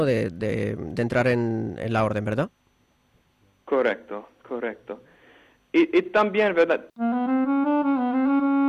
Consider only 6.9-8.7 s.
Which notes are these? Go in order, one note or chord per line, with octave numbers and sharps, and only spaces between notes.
A#3
B3
C4
C#4
D4
C#4
B3
C4
C#4
C#4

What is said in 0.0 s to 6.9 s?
De, de, entrar en, en, la orden, ¿verdad? Correcto, correcto. Y, y, también, ¿verdad?